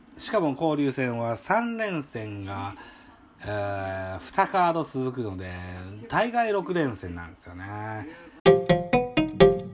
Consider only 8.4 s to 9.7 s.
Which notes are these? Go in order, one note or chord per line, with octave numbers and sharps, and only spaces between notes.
F3 G4
F3
B3
D#4
F3 G4